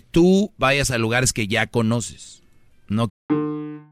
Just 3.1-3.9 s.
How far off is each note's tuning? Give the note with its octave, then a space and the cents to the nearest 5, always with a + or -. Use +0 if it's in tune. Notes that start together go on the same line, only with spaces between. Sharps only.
D3 +40